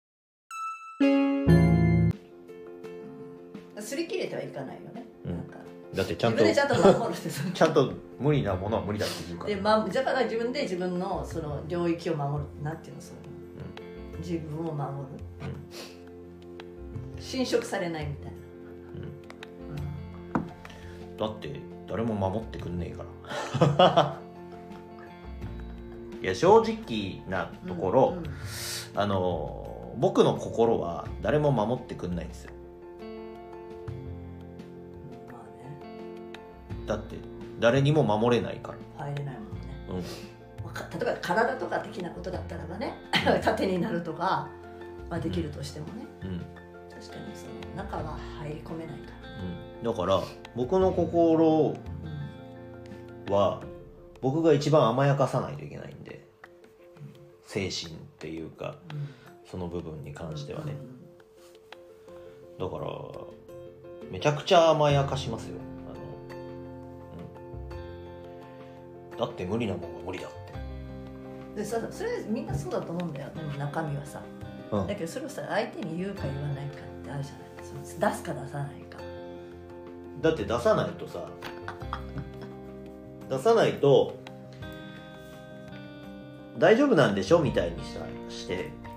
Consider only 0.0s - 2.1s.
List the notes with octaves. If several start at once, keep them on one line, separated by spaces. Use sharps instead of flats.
E6
C#4 G#4 C#5
D#2 A2 E3 F4 C7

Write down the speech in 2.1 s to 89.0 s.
うん、擦り切れてはいかないよね、だってちゃんと自分でちゃんと守るってちゃんと無理なものは無理だって言うから。で、ま、だから自分で自分のその領域を守るなんていうのそういうの、自分を守る、侵食されないみたいな、だって誰も守ってくんねえから。いや正直なところ、うんうん。あの僕の心は誰も守ってくんないんですよだって誰にも守れないから。入れないもんね。うん。例えば体とか的なことだったらばね盾になるとか、まあ、できるとしてもね。うん。確かにその中は入り込めないから、うん。だから僕の心うん。は僕が一番甘やかさないといけないんで。精神っていうかその部分に関してはね。だからめちゃくちゃ甘やかしますよだって無理なもんは無理だって。でさそれみんなそうだと思うんだよ。でも中身はさ。うん。だけどそれをさ相手に言うか言わないかってあるじゃない。その出すか出さないか。だって出さないとさ出さないと大丈夫なんでしょみたいにしたして